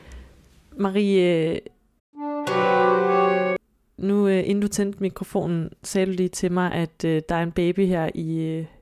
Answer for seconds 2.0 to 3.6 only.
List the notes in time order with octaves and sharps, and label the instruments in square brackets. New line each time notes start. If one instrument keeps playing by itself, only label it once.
[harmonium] D4
[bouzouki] F#3 [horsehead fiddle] F#4 B4 [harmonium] G4 C5
[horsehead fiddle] C#5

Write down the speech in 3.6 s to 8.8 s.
nu øh, inden du tændte mikrofonen, sagde du lige til mig, at øh, der er en baby her i, øh,